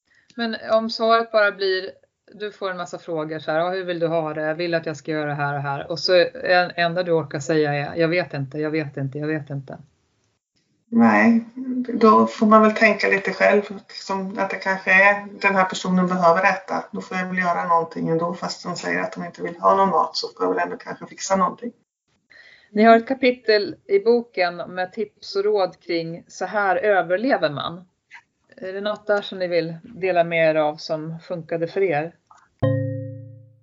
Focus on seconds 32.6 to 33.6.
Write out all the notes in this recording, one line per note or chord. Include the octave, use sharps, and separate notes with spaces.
A2 C#3 C#4 C5 A#6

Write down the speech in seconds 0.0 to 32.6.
Men om svaret bara blir, du får en massa frågor så här, hur vill du ha det? Vill att jag ska göra det här och här? Och så en, enda du orkar säga är, jag vet inte, jag vet inte, jag vet inte. Nej, då får man väl tänka lite själv. Liksom att det kanske är den här personen behöver äta. Då får jag väl göra någonting ändå fast de säger att de inte vill ha någon mat så får jag väl ändå kanske fixa någonting. Ni har ett kapitel i boken med tips och råd kring så här överlever man. Är det något där som ni vill dela med er av som funkade för er?